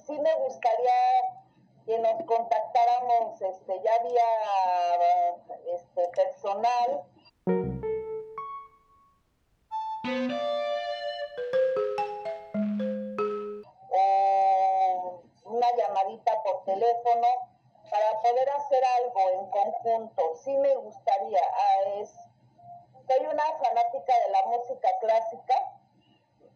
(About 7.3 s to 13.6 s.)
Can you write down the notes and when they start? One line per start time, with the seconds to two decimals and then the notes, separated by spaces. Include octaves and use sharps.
7.47 F#3 A#4
7.63 C2
7.83 A4
8.38 C#6
9.70 A5
10.05 B3 C5
10.30 D5 F5
11.38 B4
11.53 C5
11.77 G#4
11.98 G#5
12.25 E5
12.54 G#3
12.80 C5
13.19 G#4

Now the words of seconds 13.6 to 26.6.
o una llamadita por teléfono para poder hacer algo en conjunto. Sí me gustaría. Ah, es, soy una fanática de la música clásica,